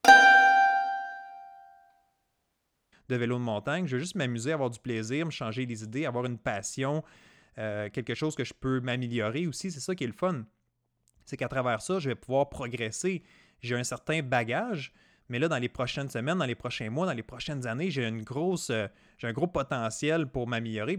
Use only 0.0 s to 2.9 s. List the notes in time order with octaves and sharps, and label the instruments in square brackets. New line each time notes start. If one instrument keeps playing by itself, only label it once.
[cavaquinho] F5 G5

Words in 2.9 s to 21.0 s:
de vélo de montagne. Je veux juste m'amuser, avoir du plaisir, me changer les idées, avoir une passion, euh, quelque chose que je peux m'améliorer aussi. C'est ça qui est le fun. C'est qu'à travers ça, je vais pouvoir progresser. J'ai un certain bagage, mais là, dans les prochaines semaines, dans les prochains mois, dans les prochaines années, j'ai une grosse, euh, j'ai un gros potentiel pour m'améliorer.